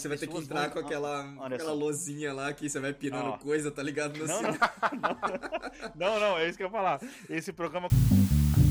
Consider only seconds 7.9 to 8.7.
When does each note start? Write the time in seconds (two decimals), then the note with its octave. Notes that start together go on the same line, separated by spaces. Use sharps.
7.92 A1 C3
8.11 G2 G3 B3 C4
8.31 D2
8.57 C2 F#2 B2 D3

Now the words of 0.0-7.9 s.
você vai ter que entrar vão- com aquela, Olha aquela só. lozinha lá que você vai pirando coisa, tá ligado? No Não, não, cinema. não, não, é isso que eu ia falar. Esse programa,